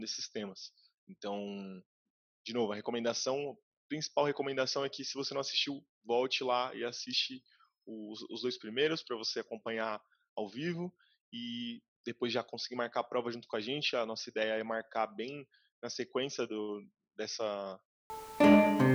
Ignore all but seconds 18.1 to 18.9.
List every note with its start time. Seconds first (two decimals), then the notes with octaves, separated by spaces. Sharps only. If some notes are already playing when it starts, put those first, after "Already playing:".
Already playing: A4
18.40 G#3 D4
18.80 C3 C5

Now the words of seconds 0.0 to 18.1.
desses temas. Então, de novo, a recomendação principal recomendação é que se você não assistiu, volte lá e assiste os, os dois primeiros para você acompanhar ao vivo e depois já conseguir marcar a prova junto com a gente. A nossa ideia é marcar bem na sequência do, dessa,